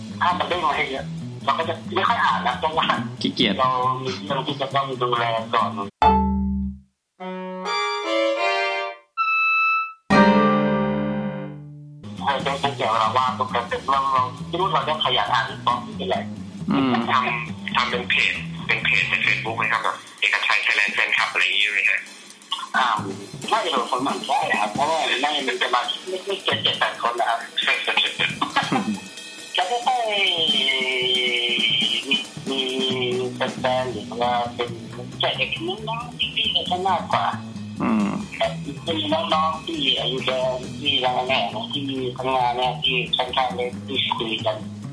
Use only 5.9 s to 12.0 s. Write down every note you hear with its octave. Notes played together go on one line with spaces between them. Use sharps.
D2 C#3 G3 A4
F#3
G#4 A#4 D6
E4 C#5 D5 C6
F4 G4 A#4 D5 C6
E6
D2 D3 G3 G#3 C5 D5 A#5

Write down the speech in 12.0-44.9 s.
ให้ได้ทุกอย่างเราว่างตรงกันแต่เราเราคิดว่าเราได้ขยันอ่านหรือเปล่าไม่เป็นไรอืมทำทำเป็นเพจ เป็นเพจในเฟซบุ๊กไหมครับแบบเอกชัย Thailand fanclub อะไรอย่างนี้เลยฮะ อ่าน่าจะโดนคนหมั่นไส้นะครับเพราะว่าไม่มันจะมาไม่ไม่เกินเจ็ดแปดคนนะครับแล้วก็ได้มีมีแฟนๆหรือว่าเป็นแจกเด็กน้องๆที่ๆเนี่ยก็มากกว่าอืมแต่มีน้องๆที่อายุแก่ที่ทำงานที่ทำงานเนี่ยที่ค่อนข้างเลยที่คุยกัน